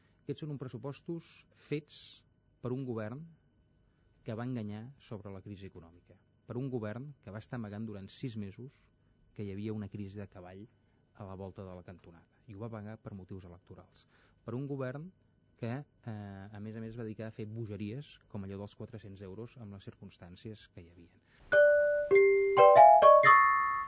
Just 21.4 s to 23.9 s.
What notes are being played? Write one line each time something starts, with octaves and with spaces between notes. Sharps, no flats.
D5 F#6
G4 C7
B4 D5 G5 C6
E5 F5 G#5
D5 D#5 C#6
C#6 D#6 E6 A6 A#6 C7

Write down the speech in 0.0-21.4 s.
Aquests són uns pressupostos fets per un govern que va enganyar sobre la crisi econòmica, per un govern que va estar amagant durant sis mesos que hi havia una crisi de cavall a la volta de la cantonada, i ho va pagar per motius electorals. Per un govern que, eh, a més a més, va dedicar a fer bogeries, com allò dels 400 euros, amb les circumstàncies que hi havia.